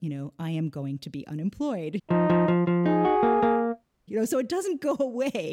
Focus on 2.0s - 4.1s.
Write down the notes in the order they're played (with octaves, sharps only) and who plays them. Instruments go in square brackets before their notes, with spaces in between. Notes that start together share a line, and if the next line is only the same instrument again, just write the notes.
[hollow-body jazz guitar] F3 [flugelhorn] D#4
[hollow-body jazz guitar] F3
F3
F3
[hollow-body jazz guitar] D#4 [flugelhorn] G#4
[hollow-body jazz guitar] F#4
A#3
A#3